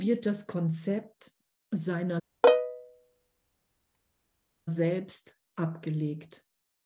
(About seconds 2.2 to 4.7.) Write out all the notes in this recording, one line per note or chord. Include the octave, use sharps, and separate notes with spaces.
B4 D#5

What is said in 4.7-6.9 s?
selbst abgelegt.